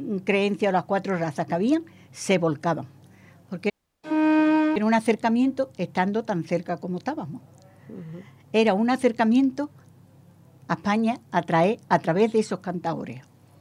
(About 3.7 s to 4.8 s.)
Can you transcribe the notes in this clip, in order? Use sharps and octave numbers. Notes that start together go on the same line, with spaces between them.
D#4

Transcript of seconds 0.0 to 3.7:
creencias o las cuatro razas que habían se volcaban, porque